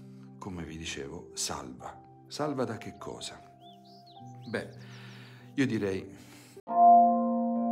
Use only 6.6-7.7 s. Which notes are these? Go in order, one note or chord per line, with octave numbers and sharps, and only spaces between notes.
F3 A#3 F4
A#2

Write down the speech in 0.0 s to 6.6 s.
come vi dicevo, salva. Salva da che cosa? Beh, io direi